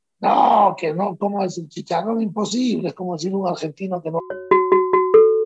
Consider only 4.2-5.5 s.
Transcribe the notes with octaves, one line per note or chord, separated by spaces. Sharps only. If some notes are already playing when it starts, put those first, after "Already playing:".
Already playing: F#4
C#5
F#4
F#4
F#4
A4